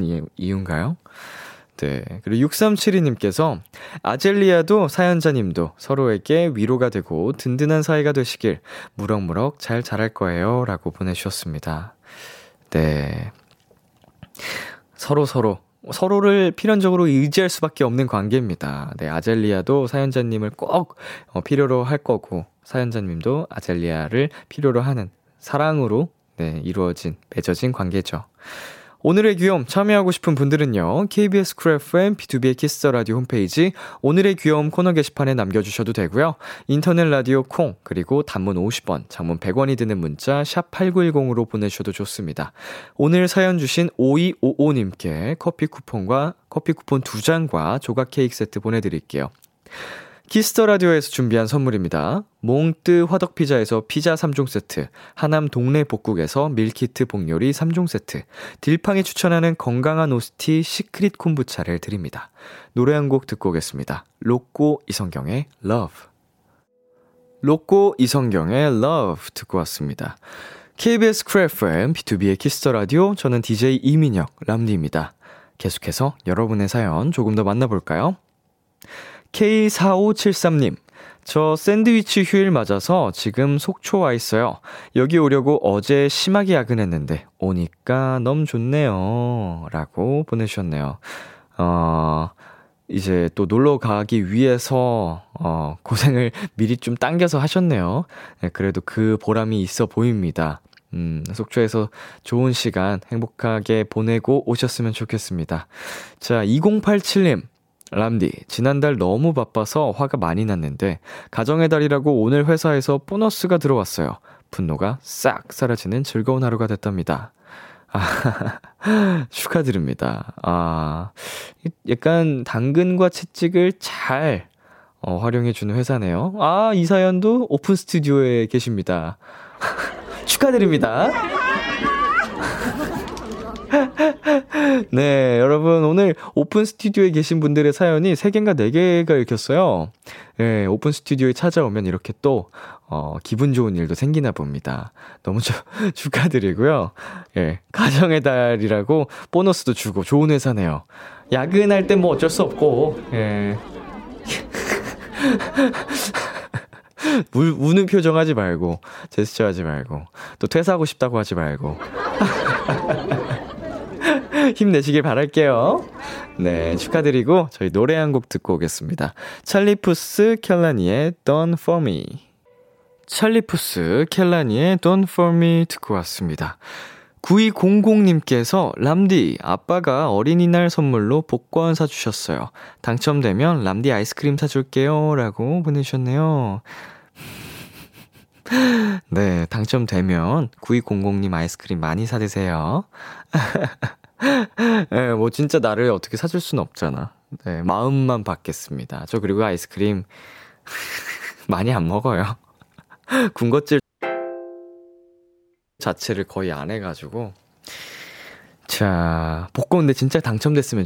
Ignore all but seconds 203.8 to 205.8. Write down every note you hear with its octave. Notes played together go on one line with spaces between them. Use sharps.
F4 G#4 C5 E5 G5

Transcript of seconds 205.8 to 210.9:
자체를 거의 안 해가지고. 자, 복권 근데 진짜 당첨됐으면